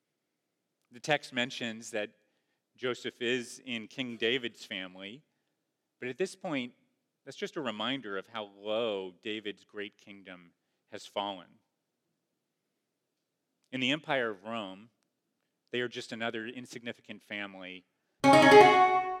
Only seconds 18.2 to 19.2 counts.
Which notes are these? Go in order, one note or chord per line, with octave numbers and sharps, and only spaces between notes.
C#4
D#4
C#4
G#4
F#4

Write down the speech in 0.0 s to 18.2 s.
The text mentions that Joseph is in King David's family, but at this point, that's just a reminder of how low David's great kingdom has fallen. In the Empire of Rome, They are just another insignificant family